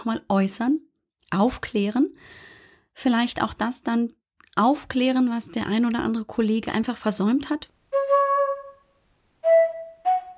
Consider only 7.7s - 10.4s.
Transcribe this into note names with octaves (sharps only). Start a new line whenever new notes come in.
C#5
C#5
E5
F#5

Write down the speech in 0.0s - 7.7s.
mal äußern, aufklären vielleicht auch das dann aufklären, was der ein oder andere Kollege einfach versäumt hat,